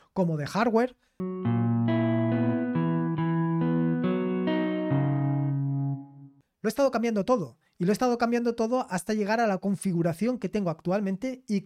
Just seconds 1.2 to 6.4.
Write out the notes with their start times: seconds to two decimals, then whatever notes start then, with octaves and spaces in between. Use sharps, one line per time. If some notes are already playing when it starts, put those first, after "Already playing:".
Already playing: F#3
1.45 A#2
1.88 E4
2.32 B3
2.75 E3
3.18 E3
3.61 B3
4.04 F#3
4.47 D#4
4.91 C#3